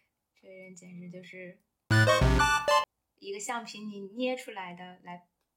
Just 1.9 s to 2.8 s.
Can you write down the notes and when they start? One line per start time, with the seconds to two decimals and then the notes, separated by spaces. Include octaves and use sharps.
1.91 A2 F#6 A6
2.07 C5 D#5 C#6
2.21 A#1 C3
2.39 A5 D6 F#6
2.68 D5 A5 C6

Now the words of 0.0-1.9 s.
这个人简直就是